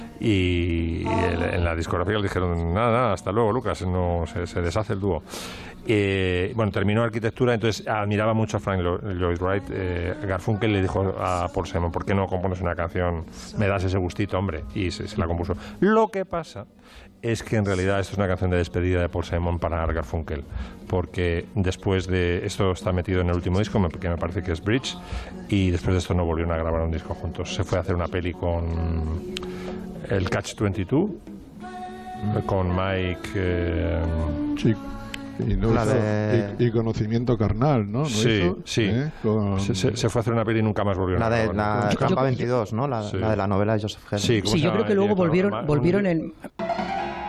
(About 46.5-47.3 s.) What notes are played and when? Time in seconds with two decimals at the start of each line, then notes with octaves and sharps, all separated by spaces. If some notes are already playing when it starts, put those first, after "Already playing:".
46.59 B1 E5
46.69 F5
46.79 B1 F#5
46.88 G5
46.98 C#2 G#5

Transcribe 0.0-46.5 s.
Y en la discografía le dijeron, nada, nada, hasta luego, Lucas, no se, deshace el dúo. Eh, bueno, terminó arquitectura, entonces admiraba mucho a Frank Lloyd Wright. Eh, Garfunkel le dijo a Paul Simon, ¿por qué no compones una canción? Me das ese gustito, hombre. Y se, la compuso. Lo que pasa es que en realidad esto es una canción de despedida de Paul Simon para Garfunkel, porque después de esto está metido en el último disco, que me parece que es Bridge, y después de esto no volvieron a grabar un disco juntos. Se fue a hacer una peli con el Catch 22, con Mike. Eh, y, conocimiento carnal, ¿no? sí, sí. ¿Eh? Se, fue a hacer una peli y nunca más volvió. La de la Campa 22, ¿no? La, de la novela de Joseph Herbert. Sí, yo creo que luego volvieron, volvieron el